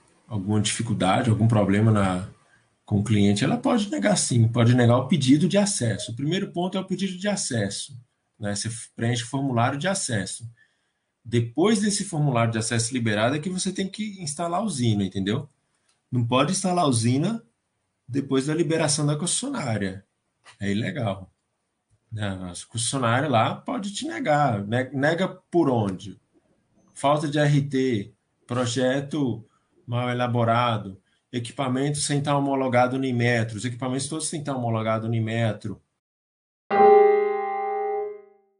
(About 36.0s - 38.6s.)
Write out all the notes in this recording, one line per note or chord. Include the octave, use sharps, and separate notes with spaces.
G#3 G4